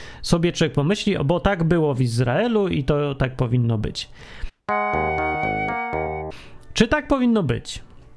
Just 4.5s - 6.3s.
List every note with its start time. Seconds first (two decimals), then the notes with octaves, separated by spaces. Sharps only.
4.69 G#3 F#5
4.94 D#2
5.18 D#3
5.43 G#1
5.68 A#3
5.93 D#2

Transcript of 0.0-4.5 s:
sobie człowiek pomyśli, bo tak było w Izraelu i to tak powinno być.